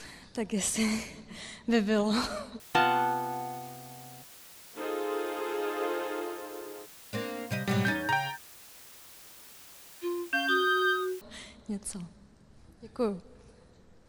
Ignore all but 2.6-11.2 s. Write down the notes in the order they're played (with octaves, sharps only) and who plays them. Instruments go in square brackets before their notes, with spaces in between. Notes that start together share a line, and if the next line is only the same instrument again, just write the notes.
[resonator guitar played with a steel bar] C3 B3 F4 F#5 A5
[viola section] D#4 F4 G#4 A4 C5 F5
[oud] A#3 C4 D4
C3 G3 D#5
[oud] G#2 B2 F#3 [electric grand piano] G3
[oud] E2 C#4 D#4 [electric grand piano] G6 A6
[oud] C#3 [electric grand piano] G5 A#5
[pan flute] F4
[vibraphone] C#4 [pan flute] F5 [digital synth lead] G6
[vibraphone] F#4 [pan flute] D#6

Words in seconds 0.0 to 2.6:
Tak jestli by bylo